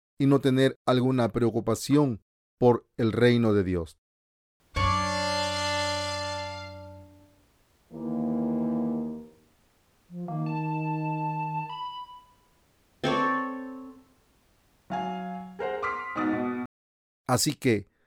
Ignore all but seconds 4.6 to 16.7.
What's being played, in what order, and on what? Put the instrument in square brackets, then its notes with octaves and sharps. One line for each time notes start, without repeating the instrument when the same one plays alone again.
[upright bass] F#2 [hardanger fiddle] D4 [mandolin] C#5 D5 [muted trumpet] F5
[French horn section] D#2 E3 A#3
[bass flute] F3
[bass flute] D#3 [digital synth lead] A#3
[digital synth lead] A5
B5
[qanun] C4 A4 C#5 D5
[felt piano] F#3 F5 G#5
G#4 A#4 C5 F#5
C6 D6 D#6 F6 B6
G#2 B2 D6 D#6 A6
B2